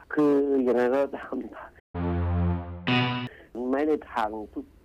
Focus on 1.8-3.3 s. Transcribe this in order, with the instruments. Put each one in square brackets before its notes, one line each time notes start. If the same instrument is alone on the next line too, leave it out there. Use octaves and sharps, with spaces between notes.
[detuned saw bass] F2
[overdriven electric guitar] B2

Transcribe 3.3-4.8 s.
ไม่ได้ทางทุก